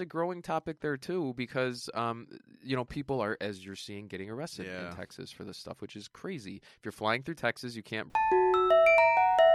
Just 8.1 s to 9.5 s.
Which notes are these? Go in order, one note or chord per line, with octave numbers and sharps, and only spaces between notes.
A5
F#4
E6
E5
D7
A#5
F#5
E5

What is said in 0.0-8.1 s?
a growing topic there too because, um, you know, people are, as you're seeing, getting arrested Yeah. in Texas for this stuff, which is crazy. If you're flying through Texas, you can't